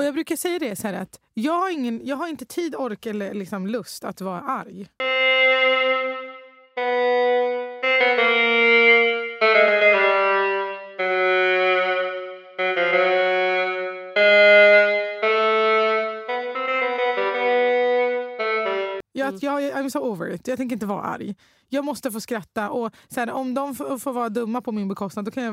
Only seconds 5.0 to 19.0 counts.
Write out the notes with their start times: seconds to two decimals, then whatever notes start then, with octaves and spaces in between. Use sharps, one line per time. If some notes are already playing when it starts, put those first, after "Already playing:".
Already playing: C4
6.77 B3
7.83 C4
8.00 B3
8.18 A#3
9.41 A3
9.54 G#3
9.68 G#3
9.81 G#3
9.93 G3
10.99 F#3
12.58 F#3
12.76 F3
12.93 F#3
14.16 G#3
15.23 A3
16.28 B3
16.55 C4
16.68 C4
16.81 B3
16.98 B3
17.17 G3
17.34 B3
18.39 A3
18.65 G3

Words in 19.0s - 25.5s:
Jag, Mm. jag, I'm so over it. Jag tänker inte vara arg. Jag måste få skratta. Och så här, om de får, får vara dumma på min bekostnad då kan jag